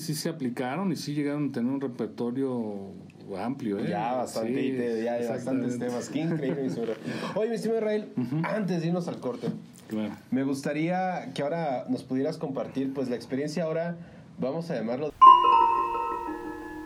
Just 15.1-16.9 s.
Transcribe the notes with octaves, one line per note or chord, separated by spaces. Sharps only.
C6
F4 B5
A#4
A#5
F4
F4
A#4
F4
D#4
D#4
D#4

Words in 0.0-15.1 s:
sí se aplicaron y sí llegaron a tener un repertorio amplio, ¿eh? Ya, bastante, Sí, ya hay bastantes temas. Qué increíble. Oye, mi estimado Israel, antes de irnos al corte, Claro. me gustaría que ahora nos pudieras compartir pues la experiencia ahora, vamos a llamarlo